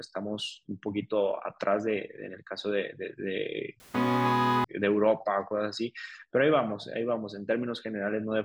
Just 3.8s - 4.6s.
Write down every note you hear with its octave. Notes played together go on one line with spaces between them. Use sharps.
B2 G#3 B3 C#4
G#4 B4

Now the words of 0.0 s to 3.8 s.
estamos un poquito atrás de, en el caso de, de,